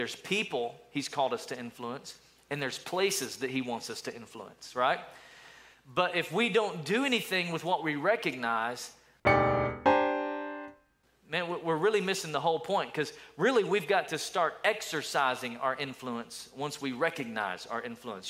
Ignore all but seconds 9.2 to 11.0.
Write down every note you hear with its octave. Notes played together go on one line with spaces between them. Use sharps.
E1 D2 D#4 G4 D5 C#7
D4 G4 C5 G#5 A#5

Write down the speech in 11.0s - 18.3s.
man, we're really missing the whole point because really we've got to start exercising our influence once we recognize our influence.